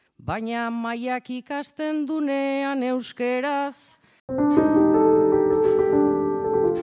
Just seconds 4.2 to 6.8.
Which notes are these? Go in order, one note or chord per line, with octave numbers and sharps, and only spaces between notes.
C4
D4
D#4
G4
A4
G4
G4
A4
G4
G4
D4
A4
G4
F4